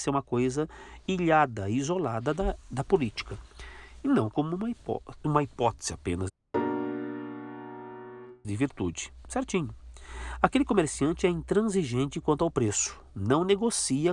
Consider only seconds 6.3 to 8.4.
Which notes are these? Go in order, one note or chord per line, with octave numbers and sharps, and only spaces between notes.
B2 A#3 D4 A#5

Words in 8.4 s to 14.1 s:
de virtude. Certinho. Aquele comerciante é intransigente quanto ao preço, não negocia